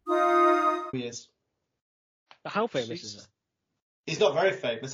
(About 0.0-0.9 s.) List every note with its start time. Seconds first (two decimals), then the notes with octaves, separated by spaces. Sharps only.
0.08 D#4 F4 D#6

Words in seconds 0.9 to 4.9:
he is. but how famous is he? He's not very famous.